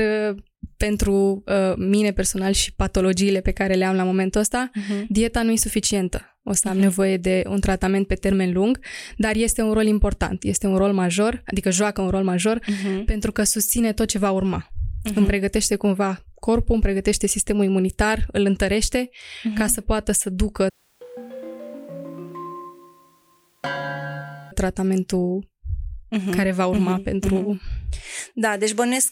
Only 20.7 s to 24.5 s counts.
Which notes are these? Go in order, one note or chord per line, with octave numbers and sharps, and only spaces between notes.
B4
A#3
C5
E4
D5
C#4
E3
E4
F4
C6
D2 C#4 F5 B5 G6